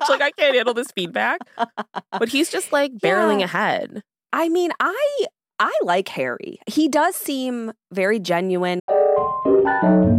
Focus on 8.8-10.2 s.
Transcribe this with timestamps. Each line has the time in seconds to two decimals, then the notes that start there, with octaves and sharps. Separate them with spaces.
8.88 G#4 A4 D5 D#5 F#5 G5
9.16 C6
9.45 C#4 F#4 G4 A#4 B4 D#5
9.65 G5 A5 B5 F#6 A6
9.82 F#3 D#4 A4 C#5 D#5 E5
10.04 G2 B2 A#3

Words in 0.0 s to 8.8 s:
like, I can't handle this feedback." But he's just like barreling Yeah. ahead. I mean, I I like Harry. He does seem very genuine.